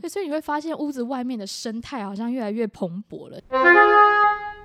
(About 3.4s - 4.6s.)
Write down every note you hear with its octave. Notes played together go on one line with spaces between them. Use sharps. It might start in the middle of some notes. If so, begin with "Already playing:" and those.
C4
F4
G#4